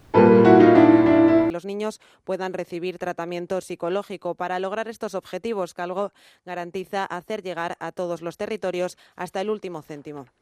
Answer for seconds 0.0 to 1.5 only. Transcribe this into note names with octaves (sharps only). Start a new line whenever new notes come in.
A#2 G3 A#3 A4 B4
E4 F#4
D#4 F4
D4 E4
D4 E4
E4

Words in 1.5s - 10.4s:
los niños puedan recibir tratamiento psicológico. Para lograr estos objetivos, Calgo garantiza hacer llegar a todos los territorios hasta el último céntimo.